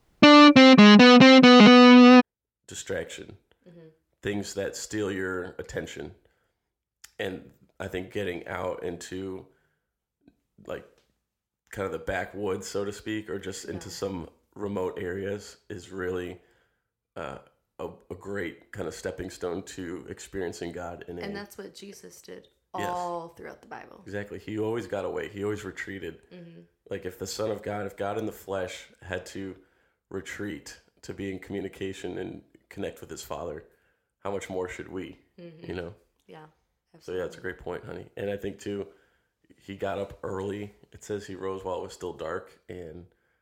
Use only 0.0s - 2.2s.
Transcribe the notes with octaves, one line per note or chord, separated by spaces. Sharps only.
D4
C4
G#3
B3
C4
B3
G#3
B3